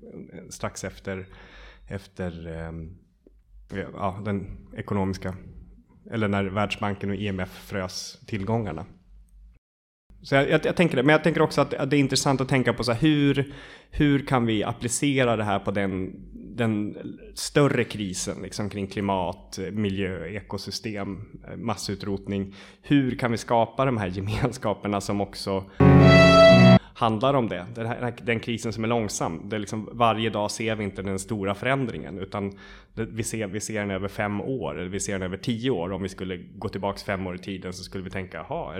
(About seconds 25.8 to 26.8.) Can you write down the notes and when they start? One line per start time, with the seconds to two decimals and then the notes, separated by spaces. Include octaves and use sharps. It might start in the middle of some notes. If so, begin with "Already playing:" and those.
Already playing: F2 C#3 F#3
26.03 E5
26.46 B2 F#3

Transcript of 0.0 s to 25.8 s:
eh, strax efter, efter eh, ja, den ekonomiska eller när Världsbanken och IMF frös tillgångarna. Så jag, jag, jag, tänker det, men jag tänker också att, att, det är intressant att tänka på så här, hur, hur kan vi applicera det här på den, den större krisen liksom kring klimat, miljö, ekosystem, massutrotning. Hur kan vi skapa de här gemenskaperna som också